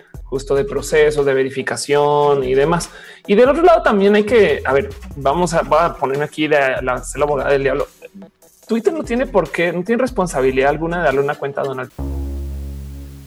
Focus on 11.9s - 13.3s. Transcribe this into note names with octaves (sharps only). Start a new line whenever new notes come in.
C#2